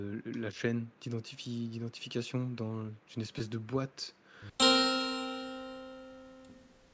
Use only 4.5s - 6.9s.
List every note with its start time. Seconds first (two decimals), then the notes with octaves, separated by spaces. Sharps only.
4.60 C4 A#4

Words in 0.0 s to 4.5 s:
la chaîne d'identifi- d'identification dans une espèce de boîte.